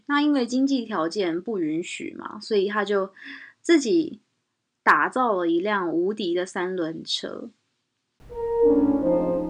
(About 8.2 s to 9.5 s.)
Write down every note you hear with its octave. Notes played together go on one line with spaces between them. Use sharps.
A#4
A2 C#4 D4
F3 G#3 C4 D#4 C5